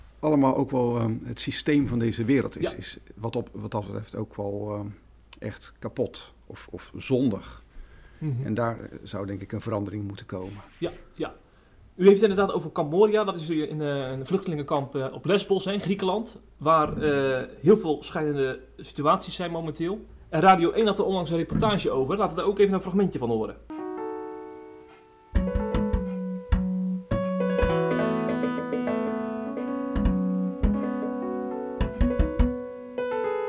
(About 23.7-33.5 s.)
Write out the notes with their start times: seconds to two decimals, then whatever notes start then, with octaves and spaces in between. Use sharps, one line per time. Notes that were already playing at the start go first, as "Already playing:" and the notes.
Already playing: D#4
23.78 F#4
23.98 A4
25.35 F#3 C#5
25.47 B4
25.55 G#3 A4
25.72 G#3 B4
25.93 F#3
26.52 F#3
27.11 F#3 C#5
27.40 B4
27.50 C#5
27.58 F#3 B4
27.69 E3 F#4
27.91 B3
27.99 A3
28.29 B3
28.43 B3
28.58 B3
28.73 B3
28.87 A3
29.07 B3
29.46 C#4
29.57 B3
29.68 C#4
29.96 G#3
30.05 F#3
30.63 G#3 B3
30.74 C#4
30.83 B3
31.03 B3
31.22 F#4
31.51 A4
31.81 A3 B4
32.01 B3 C#5
32.10 B4
32.19 D#4
32.39 B3
32.98 B4
33.11 A4
33.24 G#4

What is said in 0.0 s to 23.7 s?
allemaal ook wel um, het systeem van deze wereld is, ja. is wat, op, wat dat betreft ook wel um, echt kapot of, of zondig. Mm -hmm. En daar zou denk ik een verandering moeten komen. Ja, ja. U heeft het inderdaad over Kamp Moria. Dat is in een vluchtelingenkamp uh, op Lesbos in Griekenland. Waar uh, heel veel scheidende situaties zijn momenteel. En Radio 1 had er onlangs een reportage over. Laten we er ook even een fragmentje van horen.